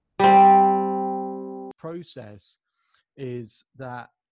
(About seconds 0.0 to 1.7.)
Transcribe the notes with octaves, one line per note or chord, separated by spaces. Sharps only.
G3 C4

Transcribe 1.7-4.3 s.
process is that